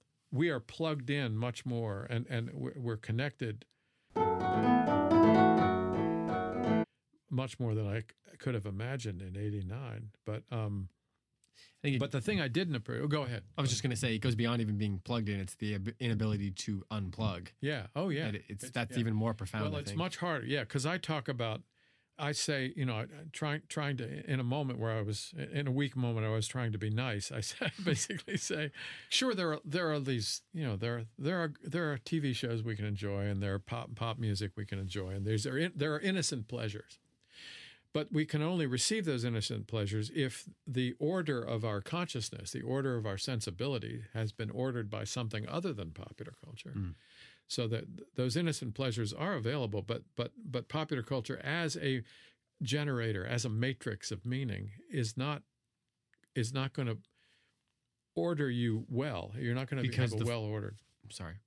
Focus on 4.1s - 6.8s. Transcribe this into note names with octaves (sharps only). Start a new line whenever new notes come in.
F#2 A4
F#4
E3 A3
B3
F#2 D4
E4
E3 A3
F#4
F#2 F#4
E3 A3
F#2 F#4
B3
E3 A3